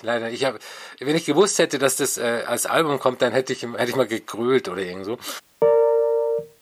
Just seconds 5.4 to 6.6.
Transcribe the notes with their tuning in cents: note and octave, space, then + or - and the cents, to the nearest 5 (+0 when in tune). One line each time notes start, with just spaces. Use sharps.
A#4 -25 D5 -5 A#5 -20